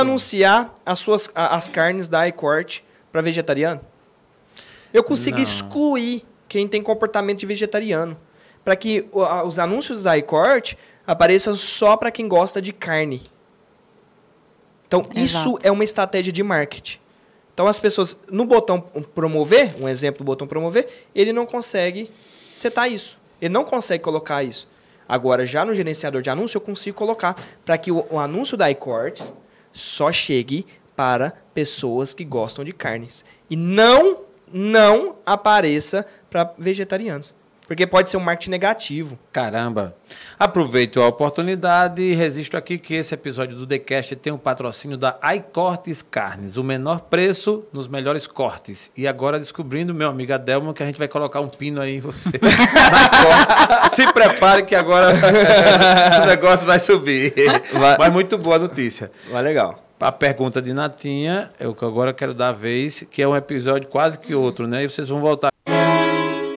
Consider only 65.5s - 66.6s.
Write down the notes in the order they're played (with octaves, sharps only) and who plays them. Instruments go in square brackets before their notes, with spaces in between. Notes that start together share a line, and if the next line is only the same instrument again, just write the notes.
[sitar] D#3 G#4 C5 [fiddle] C#4 E4